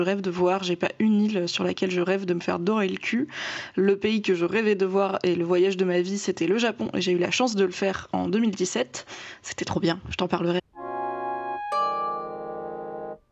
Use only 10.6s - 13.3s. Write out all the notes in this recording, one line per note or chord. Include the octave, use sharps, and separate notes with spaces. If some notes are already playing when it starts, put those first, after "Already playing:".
B2 C#4 F4 G#5
F2 D#3 G#3 D5